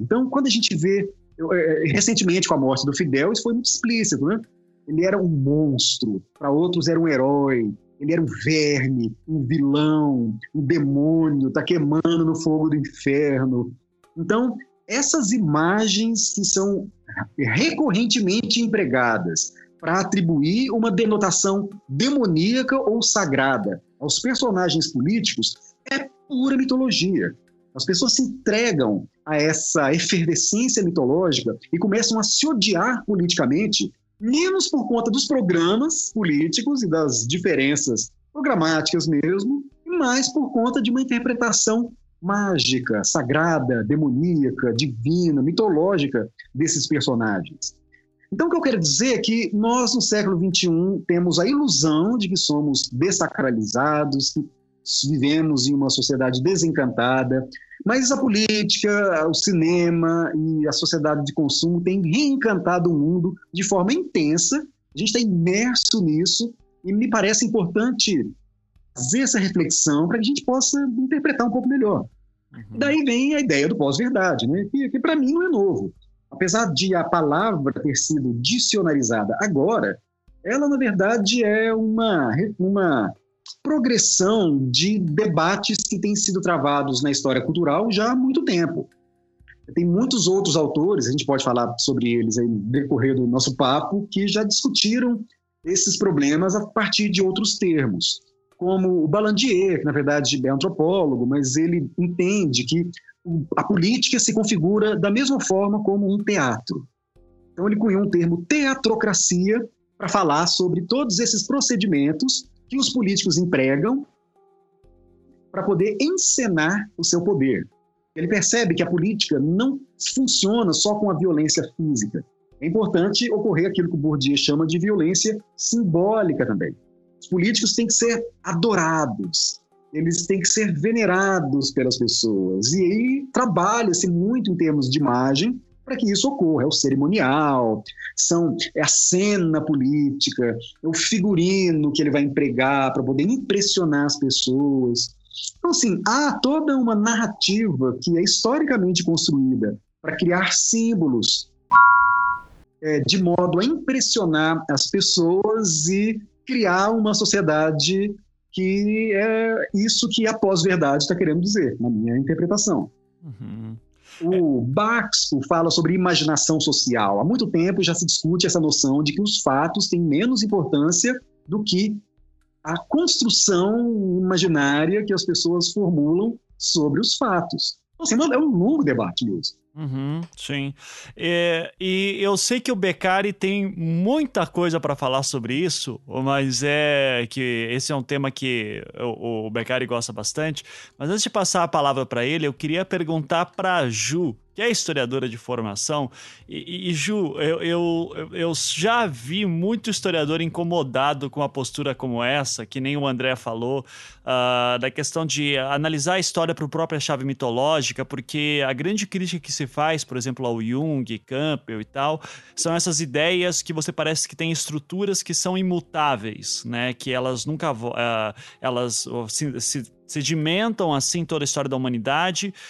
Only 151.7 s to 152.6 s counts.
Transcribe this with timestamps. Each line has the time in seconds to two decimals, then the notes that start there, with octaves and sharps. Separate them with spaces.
151.71 B5 C#6 F6